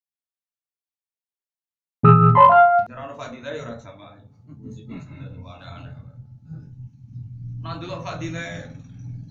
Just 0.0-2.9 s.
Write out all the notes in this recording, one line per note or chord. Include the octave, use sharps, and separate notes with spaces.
A#2 E3 G#4 D#6 E6
C#5 A5 B5 C6
F5 F6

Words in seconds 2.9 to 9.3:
Ono fadilah yo ora jamaah. Wis iki aneh-aneh. Nah dulu fadilah